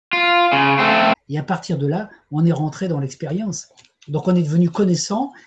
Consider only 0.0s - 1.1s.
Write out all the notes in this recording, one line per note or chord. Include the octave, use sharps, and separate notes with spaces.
F4
C#3
A3 C4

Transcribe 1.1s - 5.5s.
Et à partir de là, on est rentré dans l'expérience. Donc on est devenu connaissant,